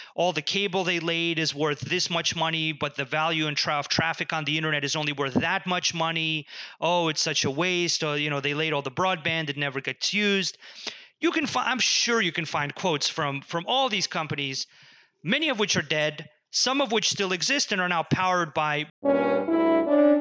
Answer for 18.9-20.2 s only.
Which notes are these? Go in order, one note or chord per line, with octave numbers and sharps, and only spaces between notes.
G2 A#2 C#4
D2 G2 E4
C#4 D4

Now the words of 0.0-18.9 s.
All the cable they laid is worth this much money but the value and tra- traffic on the internet is only worth that much money. Oh it's such a waste. Or you know they laid all the broadband it never gets used. You can find i'm sure you can find quotes from from all these companies many of which are dead some of which still exist and are now powered by